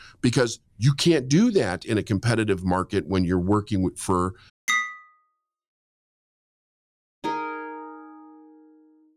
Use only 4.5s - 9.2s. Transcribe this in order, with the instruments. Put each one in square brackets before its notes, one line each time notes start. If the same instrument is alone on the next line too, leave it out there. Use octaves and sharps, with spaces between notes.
[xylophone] D#6 B6 C7
[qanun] D#4 G#4 A#4